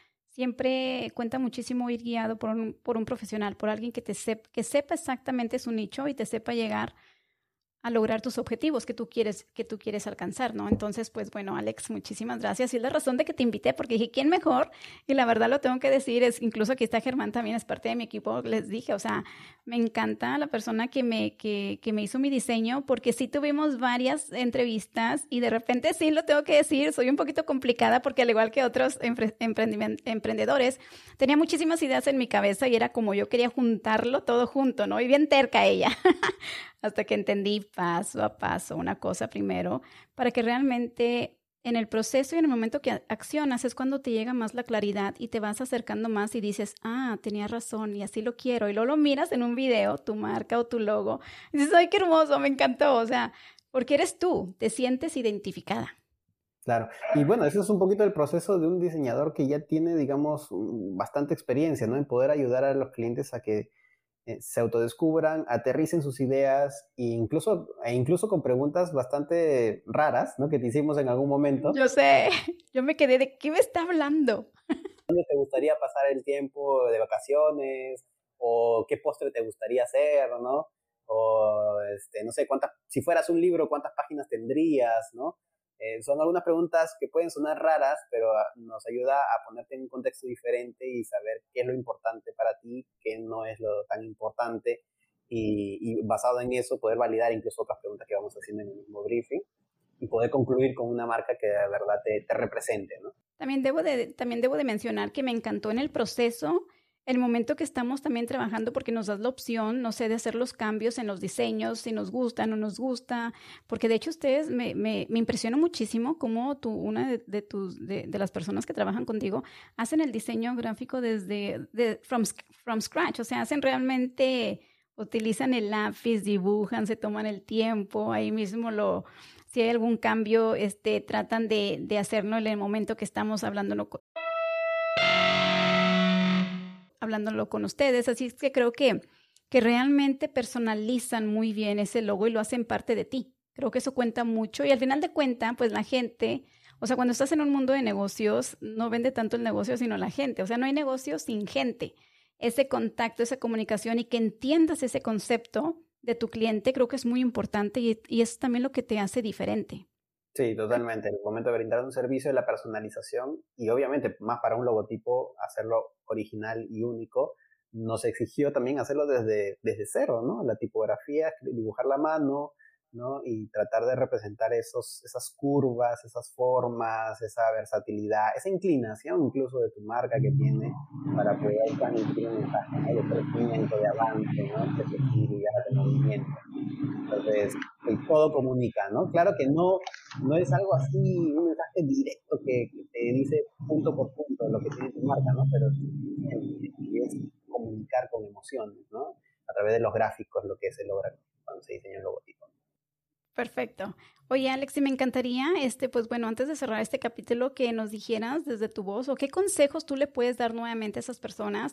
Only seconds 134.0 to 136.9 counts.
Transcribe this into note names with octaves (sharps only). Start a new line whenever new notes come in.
E5
F#3 F5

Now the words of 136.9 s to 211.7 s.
hablándolo con ustedes, así es que creo que que realmente personalizan muy bien ese logo y lo hacen parte de ti. Creo que eso cuenta mucho y al final de cuentas, pues la gente O sea, cuando estás en un mundo de negocios, no vende tanto el negocio, sino la gente. O sea, no hay negocio sin gente. Ese contacto, esa comunicación y que entiendas ese concepto de tu cliente, creo que es muy importante y, y es también lo que te hace diferente. Sí, totalmente. En el momento de brindar un servicio, la personalización y obviamente más para un logotipo, hacerlo original y único, nos exigió también hacerlo desde, desde cero, ¿no? La tipografía, dibujar la mano, ¿no? Y tratar de representar esos, esas curvas, esas formas, esa versatilidad, esa inclinación incluso de tu marca que tiene para poder transmitir un mensaje de crecimiento, de avance, ¿no? De flexibilidad, de movimiento. Entonces, el todo comunica, ¿no? Claro que no, no es algo así, un mensaje directo que, te dice punto por punto lo que tiene tu marca, ¿no? Pero es comunicar con emociones, ¿no? A través de los gráficos, lo que se logra cuando se diseña un logotipo. Perfecto. Oye, Alex, y me encantaría, este, pues bueno, antes de cerrar este capítulo, que nos dijeras desde tu voz o qué consejos tú le puedes dar nuevamente a esas personas,